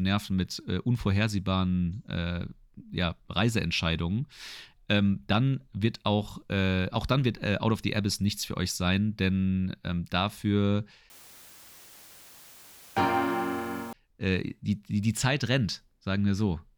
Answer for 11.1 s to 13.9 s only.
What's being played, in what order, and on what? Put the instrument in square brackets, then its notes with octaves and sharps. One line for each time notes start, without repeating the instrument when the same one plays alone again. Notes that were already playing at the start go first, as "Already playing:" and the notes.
[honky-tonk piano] F#2 G5 [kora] A#2 A#3 F4